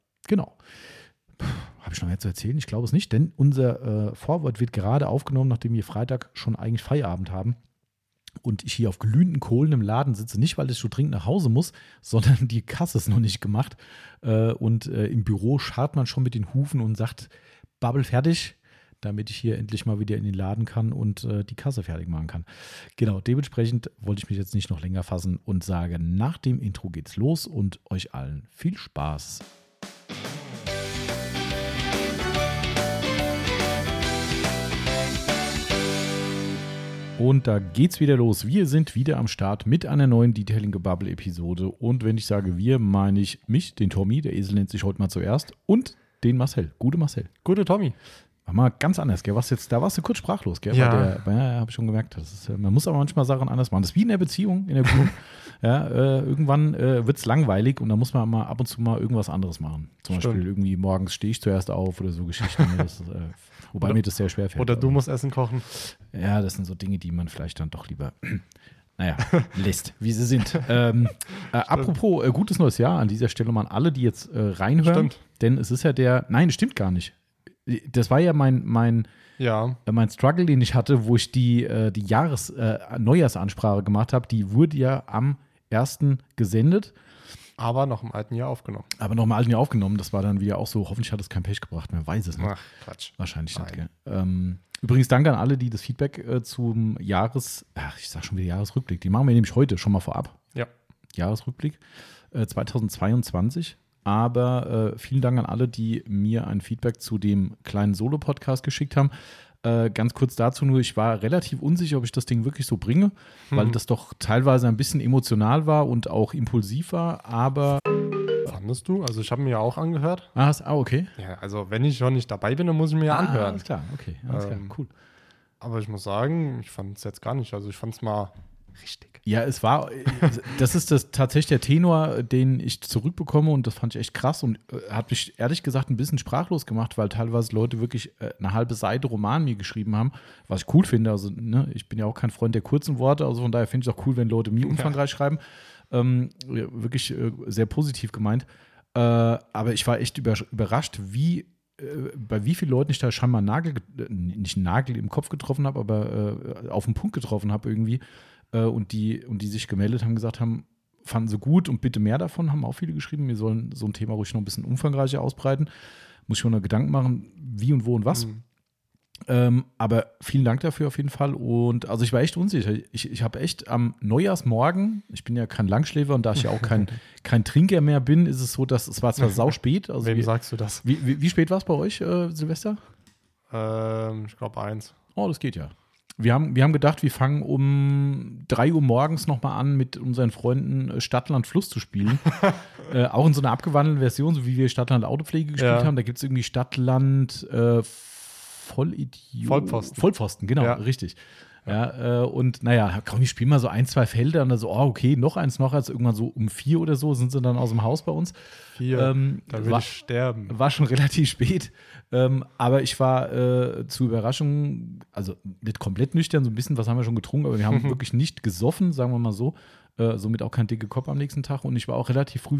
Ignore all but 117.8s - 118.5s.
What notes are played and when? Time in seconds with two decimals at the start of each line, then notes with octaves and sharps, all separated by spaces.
117.85 D#3 G3 C4 G#4
118.12 G4
118.28 A#4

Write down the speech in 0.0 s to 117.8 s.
genau. Habe ich noch mehr zu erzählen? Ich glaube es nicht, denn unser äh, Vorwort wird gerade aufgenommen, nachdem wir Freitag schon eigentlich Feierabend haben und ich hier auf glühenden Kohlen im Laden sitze, nicht weil ich schon dringend nach Hause muss, sondern die Kasse ist noch nicht gemacht. Äh, und äh, im Büro scharrt man schon mit den Hufen und sagt, Bubble fertig, damit ich hier endlich mal wieder in den Laden kann und äh, die Kasse fertig machen kann. Genau, dementsprechend wollte ich mich jetzt nicht noch länger fassen und sage, nach dem Intro geht's los und euch allen viel Spaß. Und da geht's wieder los. Wir sind wieder am Start mit einer neuen Detailing Gebubble Episode. Und wenn ich sage wir, meine ich mich, den Tommy, der Esel nennt sich heute mal zuerst, und den Marcel. Gute Marcel. Gute Tommy. War mal ganz anders, gell? Was jetzt, da warst du kurz sprachlos, gell? Ja. Der, ja, habe ich schon gemerkt. Das ist, man muss aber manchmal Sachen anders machen. Das ist wie in der Beziehung, in der Beziehung. ja, äh, irgendwann äh, wird es langweilig und da muss man mal ab und zu mal irgendwas anderes machen. Zum Stimmt. Beispiel irgendwie morgens stehe ich zuerst auf oder so Geschichten. das äh, wobei Oder- mir das sehr schwer fällt. Oder du musst Essen kochen. Ja, das sind so Dinge, die man vielleicht dann doch lieber, naja, lässt, wie sie sind. Ähm, äh, apropos, äh, gutes neues Jahr an dieser Stelle mal an alle, die jetzt äh, reinhören. Stimmt. Denn es ist ja der, nein, stimmt gar nicht. Das war ja mein, mein, Ja. mein Struggle, den ich hatte, wo ich die, äh, die Jahres-, äh, Neujahrsansprache gemacht habe. Die wurde ja am 1. gesendet, Aber noch im alten Jahr aufgenommen. aber noch im alten Jahr aufgenommen. Das war dann wieder auch so, hoffentlich hat es kein Pech gebracht, man weiß es nicht. Ach, Quatsch. Wahrscheinlich nicht. Nein. Ähm, übrigens danke an alle, die das Feedback äh, zum Jahres, ach, ich sag schon wieder Jahresrückblick, die machen wir nämlich heute schon mal vorab. Ja. Jahresrückblick äh, 2022. Aber äh, vielen Dank an alle, die mir ein Feedback zu dem kleinen Solo-Podcast geschickt haben. Äh, ganz kurz dazu nur, ich war relativ unsicher, ob ich das Ding wirklich so bringe, weil das doch teilweise ein bisschen emotional war und auch impulsiv war, aber.